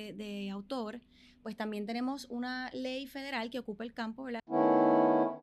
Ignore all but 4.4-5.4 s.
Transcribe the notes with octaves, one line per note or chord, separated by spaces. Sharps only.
D#3 A3 B3 C#4 E4